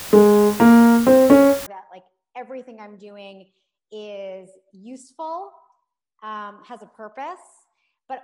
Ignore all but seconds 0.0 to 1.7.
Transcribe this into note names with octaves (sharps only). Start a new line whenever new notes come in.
G#3
A#3
C4
C#4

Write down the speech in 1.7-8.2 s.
that like everything I'm doing is useful, um, has a purpose, but